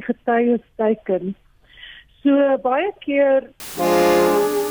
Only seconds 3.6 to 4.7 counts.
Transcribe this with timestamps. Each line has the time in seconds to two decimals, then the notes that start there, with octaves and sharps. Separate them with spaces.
3.80 F3 G#3 D4 F4 G#4 F5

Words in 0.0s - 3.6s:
getuies teiken. So baie keer